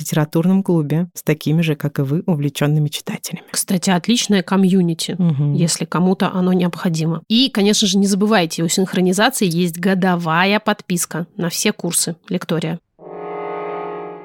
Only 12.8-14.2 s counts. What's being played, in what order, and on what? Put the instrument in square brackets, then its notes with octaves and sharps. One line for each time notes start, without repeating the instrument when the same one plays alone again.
[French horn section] F#2 D3 D#3 F3 F#3 G#4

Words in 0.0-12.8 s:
литературном клубе с такими же, как и вы, увлеченными читателями. Кстати, отличное комьюнити, Мгм. если кому-то оно необходимо. И, конечно же, не забывайте, у синхронизации есть годовая подписка на все курсы лектория.